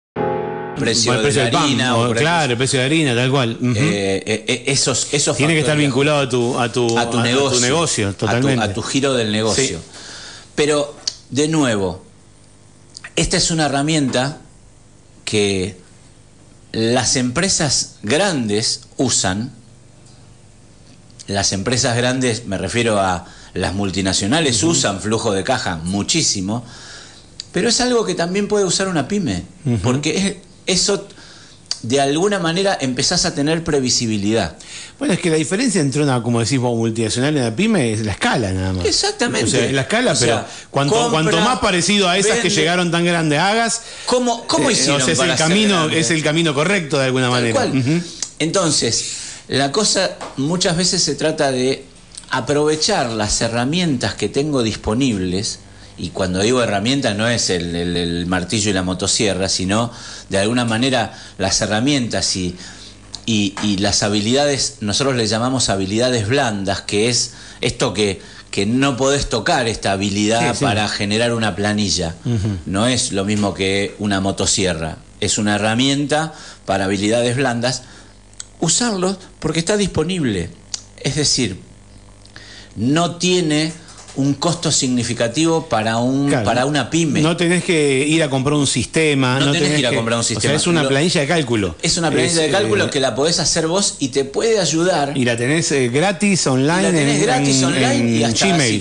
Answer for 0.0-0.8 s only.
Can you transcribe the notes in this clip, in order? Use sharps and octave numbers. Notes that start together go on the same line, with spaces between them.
E2 B2 A3 C4 G#4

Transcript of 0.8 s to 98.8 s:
precio, por el precio de la harina. o por claro, el precio de harina, tal cual. Ujú. eh, eh, eh, esos, esos Tiene que estar vinculado a tu, a tu, a tu negocio, negocio, a tu- totalmente. a tu, giro del negocio. Sí. Pero, de nuevo, esta es una herramienta que las empresas grandes usan. Las empresas grandes, me refiero a las multinacionales, usan flujo de caja muchísimo, pero es algo que también puede usar una pyme, porque es- eso de alguna manera empezás a tener previsibilidad. Bueno, es que la diferencia entre una, como decís vos, multinacional y una pyme es la escala nada más. Exactamente. O sea, es la escala, O pero sea, cuanto, compra, cuanto más parecido a esas que llegaron tan grandes hagas, ¿Cómo, cómo eh, hicieron o sea, es para el camino, es el camino correcto de alguna Tal manera. cual. Entonces, la cosa muchas veces se trata de aprovechar las herramientas que tengo disponibles, y cuando digo herramientas no es el, el- el martillo y la motosierra, sino de alguna manera las herramientas y, y- y las habilidades, nosotros le llamamos habilidades blandas, que es esto que, que no podés tocar, esta habilidad Sí, sí. para generar una planilla. No es lo mismo que una motosierra, es una herramienta para habilidades blandas. Usarlo porque está disponible. Es decir, no tiene un costo significativo para, un, Claro. para una pyme. No tenés que ir a comprar un sistema. No tenés que ir a comprar un O sistema. sea, es una planilla de cálculo. es una planilla de cálculo eh, que la podés hacer vos y te puede ayudar. Y la tenés eh, gratis online. Y la tenés en, gratis en- online en y hasta, Gmail. si